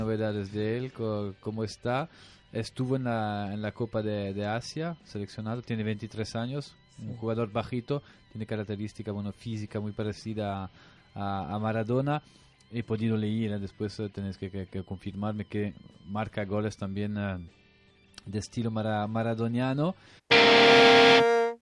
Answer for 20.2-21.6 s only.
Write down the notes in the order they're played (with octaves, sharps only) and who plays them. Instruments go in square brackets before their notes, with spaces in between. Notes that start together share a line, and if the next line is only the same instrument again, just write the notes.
[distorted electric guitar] D2 C3 [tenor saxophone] A#3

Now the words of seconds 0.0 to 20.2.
novedades de él? ¿Cómo está? Estuvo en la, en la Copa de, de, Asia, seleccionado, tiene 23 años, sí. un jugador bajito, tiene característica bueno, física muy parecida a, a, Maradona. He podido leer, después uh, tenéis que, que, que, confirmarme que marca goles también uh, de estilo mara, maradoniano.